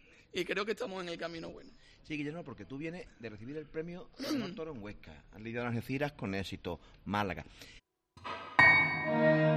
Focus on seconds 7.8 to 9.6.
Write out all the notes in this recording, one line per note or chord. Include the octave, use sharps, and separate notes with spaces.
A#6 C#7
D#3 A#3 D#4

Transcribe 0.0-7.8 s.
Y creo que estamos en el camino bueno. Sí, Guillermo, porque tú vienes de recibir el premio Toro en Huesca. Has lidiado las Algeciras con éxito, Málaga